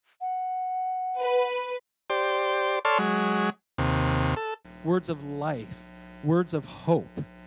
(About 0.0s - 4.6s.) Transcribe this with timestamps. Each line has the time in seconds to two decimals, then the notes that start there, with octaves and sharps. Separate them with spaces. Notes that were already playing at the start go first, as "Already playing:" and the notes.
0.21 F#5
1.19 B4
2.10 G4 C5 D5
2.85 A4 C#5 D5 A5 C6 F6
2.99 F#3 G#3
3.78 D#2 C3
4.36 A4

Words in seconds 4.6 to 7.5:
words of life, words of hope,